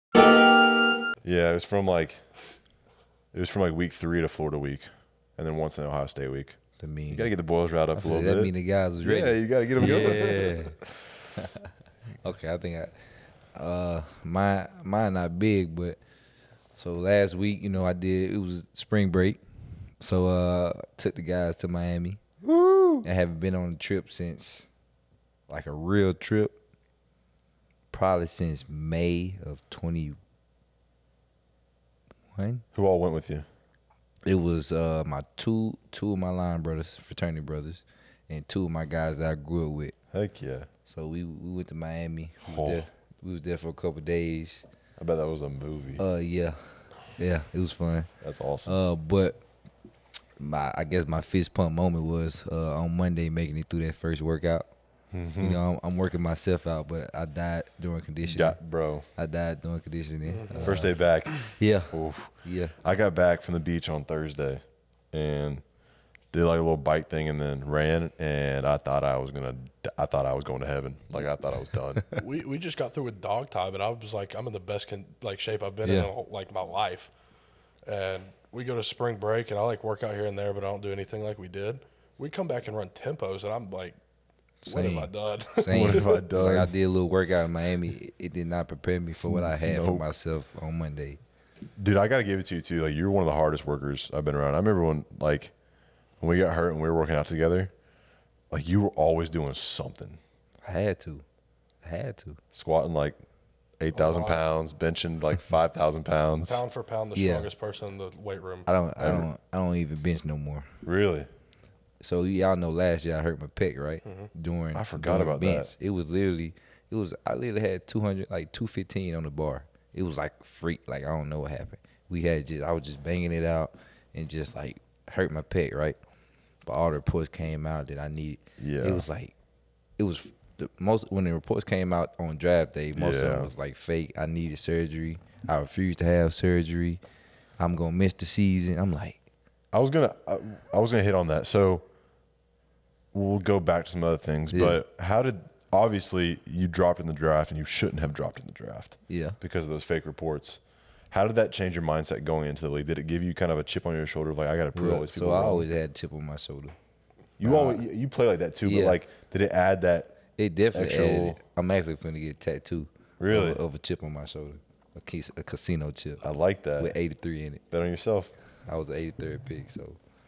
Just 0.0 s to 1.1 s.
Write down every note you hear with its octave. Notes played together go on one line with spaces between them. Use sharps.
A#3 B3 D#4 G4 A4 D#5 G5 F6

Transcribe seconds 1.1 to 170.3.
Yeah, it was from like it was from like week three to Florida week, and then once in Ohio State week. I mean, You gotta get the boys right up a little that bit. mean the guys was ready. yeah, you gotta get them going. Yeah. okay, I think I uh my mine not big, but so last week, you know, I did it was spring break. So uh took the guys to Miami. Woo! I haven't been on a trip since like a real trip. Probably since May of twenty one. Who all went with you? It was uh my two two of my line brothers, fraternity brothers, and two of my guys that I grew up with. Heck yeah! So we we went to Miami. We, Oh. was, there, we was there for a couple days. I bet that was a movie. Uh, yeah, yeah, it was fun. That's awesome. Uh, but my I guess my fist pump moment was uh, on Monday making it through that first workout. Mm-hmm. You know, I'm, I'm working myself out, but I died during conditioning. got bro. I died during conditioning. Uh, First day back. yeah, Oof. yeah. I got back from the beach on Thursday, and did like a little bike thing, and then ran. And I thought I was gonna. I thought I was going to heaven. Like I thought I was done. we we just got through with dog time, and I was like, I'm in the best con- like shape I've been Yeah. in all, like my life. And we go to spring break, and I like work out here and there, but I don't do anything like we did. We come back and run tempos, and I'm like, what have Same. I done? Same. What have I done? Like I did a little workout in Miami. It, it did not prepare me for what I had for myself on Monday. Dude, I gotta give it to you too. Like you're one of the hardest workers I've been around. I remember when like when we got hurt and we were working out together, like you were always doing something. I had to. I had to. Squatting like eight thousand oh, pounds, benching like five thousand pounds. Pound for pound, the Yeah. strongest person in the weight room. I don't I Ever. don't I don't even bench no more. Really? So y'all know last year I hurt my pec right mm-hmm. during I forgot during about bench. that. It was literally it was I literally had two hundred like two fifteen on the bar. It was like freak like I don't know what happened. We had just I was just banging it out and just like hurt my pec right. But all the reports came out that I need. Yeah. It was like it was the most when the reports came out on draft day. Most of them was like fake. I needed surgery. I refused to have surgery. I'm gonna miss the season. I'm like. I was gonna I, I was gonna hit on that. So we'll go back to some other things. Yeah. But how did obviously you dropped in the draft and you shouldn't have dropped in the draft. Yeah. Because of those fake reports. How did that change your mindset going into the league? Did it give you kind of a chip on your shoulder of like I got to prove all these people? so I wrong? always had a chip on my shoulder. you uh, always you- play like that too. yeah. But like, did it add that? It definitely Actual- added. I'm actually finna get a tattoo. Really? Of, of a chip on my shoulder. A, cas- a casino chip. I like that. With 83 in it. Bet on yourself. I was the 83rd pick, so.